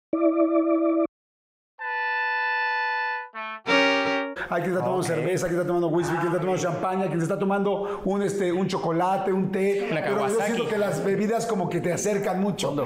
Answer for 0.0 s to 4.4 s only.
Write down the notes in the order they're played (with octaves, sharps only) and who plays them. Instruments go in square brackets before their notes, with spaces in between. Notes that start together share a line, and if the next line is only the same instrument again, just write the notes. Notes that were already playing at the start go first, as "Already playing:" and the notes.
[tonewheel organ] E4 D5
[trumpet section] B4 A5
A3
[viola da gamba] C#4 A#4 [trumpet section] G4